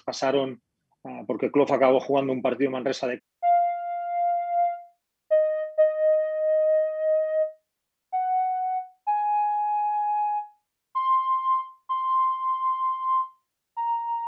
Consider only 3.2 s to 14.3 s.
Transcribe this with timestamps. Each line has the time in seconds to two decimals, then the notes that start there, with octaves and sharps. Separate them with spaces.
3.42 F5
5.30 D#5
5.78 D#5
8.12 F#5
9.07 G#5
10.95 C6
11.89 C6
13.77 A#5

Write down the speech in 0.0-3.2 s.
pasaron, uh, porque Clough acabó jugando un partido Manresa de